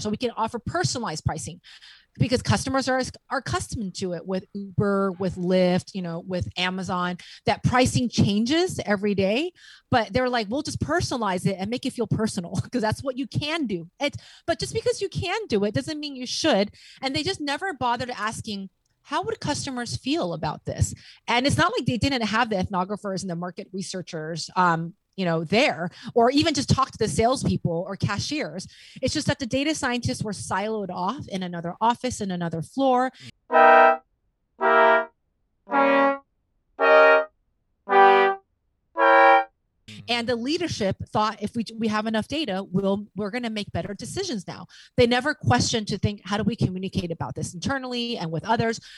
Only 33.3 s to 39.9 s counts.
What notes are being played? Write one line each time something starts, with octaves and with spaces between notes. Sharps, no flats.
B3 D#4 A#4 E5 G5
A#3 E4 G4 A#4 E5
G3 A#3 C#4
C#4 G4 A#4 D#5
G3 B3 G4
E4 A#4 C#5 G5